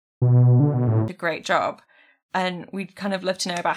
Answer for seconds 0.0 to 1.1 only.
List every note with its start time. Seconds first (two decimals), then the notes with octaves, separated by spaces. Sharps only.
0.22 B2
0.60 D3
0.74 B2
0.87 A2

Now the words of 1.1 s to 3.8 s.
a great job. And we'd kind of love to know about